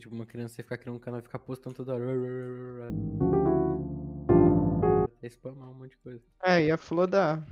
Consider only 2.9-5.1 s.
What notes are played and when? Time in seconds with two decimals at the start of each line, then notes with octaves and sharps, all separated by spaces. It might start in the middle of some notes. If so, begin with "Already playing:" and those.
Already playing: A1 G#2 D#3
3.20 D2 C#3 F3 F#4
3.33 G4
3.45 E4 F#4
4.29 A1 G2 D3 F3 F4 G4
4.82 F#4 G#4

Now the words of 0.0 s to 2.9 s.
Tipo, uma criança você ficar criando um canal e ficar postando toda hora.